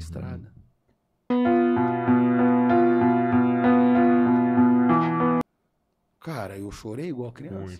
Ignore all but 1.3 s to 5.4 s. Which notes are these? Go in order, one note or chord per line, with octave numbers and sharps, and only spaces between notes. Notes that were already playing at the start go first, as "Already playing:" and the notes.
Already playing: B3
F4
B2
B2
B3
F4
B2
B2
B3
F4
B2
B2
E3
B3